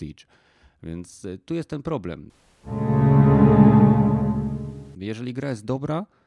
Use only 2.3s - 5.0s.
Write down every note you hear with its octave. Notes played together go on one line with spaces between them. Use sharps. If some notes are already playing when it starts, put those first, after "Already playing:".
D2 A#2 C#3 G#3 A3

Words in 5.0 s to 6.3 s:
Jeżeli gra jest dobra,